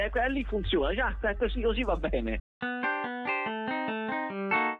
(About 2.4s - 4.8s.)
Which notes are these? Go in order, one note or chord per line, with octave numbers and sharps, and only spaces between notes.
B3
D4 G4 C5
B3
D4 G4 C5
A3
C4 D#4
A3
C4 D#4
G3
A#3 D#4 F#4 A4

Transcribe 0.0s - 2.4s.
E eh, lì funziona. Già così, così va bene.